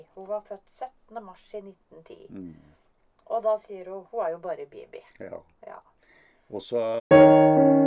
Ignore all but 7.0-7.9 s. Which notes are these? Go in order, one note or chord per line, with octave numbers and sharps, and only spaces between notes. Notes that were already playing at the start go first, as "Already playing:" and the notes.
D#3 C#5
C#4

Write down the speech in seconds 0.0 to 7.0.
Hun var født 17. mars i 1910. Mm. Og da sier hun hun er jo bare baby. Ja. Ja. Og så